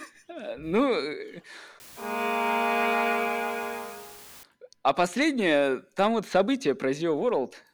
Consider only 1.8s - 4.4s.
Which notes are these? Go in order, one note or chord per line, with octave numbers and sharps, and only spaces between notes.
G#3 A#3